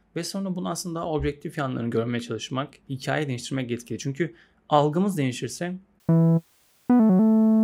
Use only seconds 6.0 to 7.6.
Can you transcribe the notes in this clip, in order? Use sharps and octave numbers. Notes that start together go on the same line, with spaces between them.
E3
B3
A3
F#3
A3